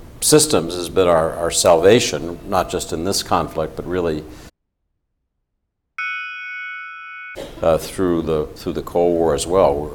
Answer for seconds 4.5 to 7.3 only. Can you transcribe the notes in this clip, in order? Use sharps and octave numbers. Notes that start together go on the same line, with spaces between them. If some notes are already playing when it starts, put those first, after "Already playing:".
E6 F#6 C#7 D#7